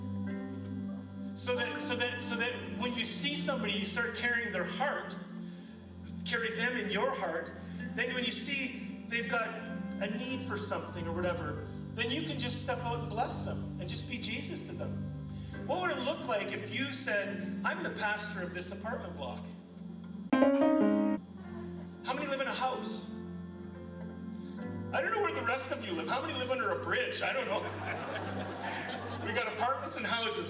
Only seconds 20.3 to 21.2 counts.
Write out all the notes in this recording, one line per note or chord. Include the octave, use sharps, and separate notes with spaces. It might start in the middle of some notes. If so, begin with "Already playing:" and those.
C4
C#4
D#4
G#3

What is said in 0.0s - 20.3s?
You see somebody, you start carrying their heart carry them in your heart, then when you see they've got a need for something or whatever, then you can just step out and bless them and just be Jesus to them. What would it look like if you said, I'm the pastor of this apartment block?